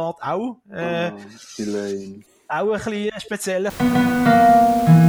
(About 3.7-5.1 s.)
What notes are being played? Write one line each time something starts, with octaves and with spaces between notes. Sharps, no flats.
B3
B3
A#3
E3